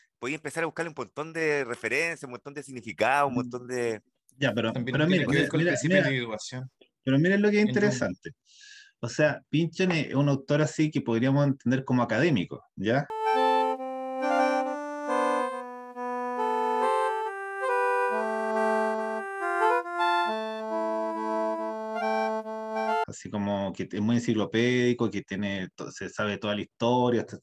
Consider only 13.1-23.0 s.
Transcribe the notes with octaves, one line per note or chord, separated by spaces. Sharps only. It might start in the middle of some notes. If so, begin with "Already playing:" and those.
Already playing: A4
G5
C4 A5
C4
D4 G5
F5
G5
D4
B3 C5
B3
B3
A4
G4 C5
G4
C5
G4 B4
A3
G4
G4
F4
A4
B4
F4
A5
A3
E4
A3
A3
F5
A3 G5
A3
G5
A4 F5